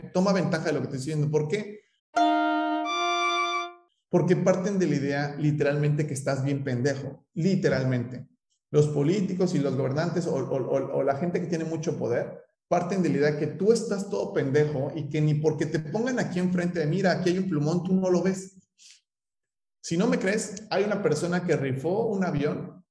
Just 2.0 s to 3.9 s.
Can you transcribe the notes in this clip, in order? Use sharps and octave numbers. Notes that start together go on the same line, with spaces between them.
D#4 F5
F4 D6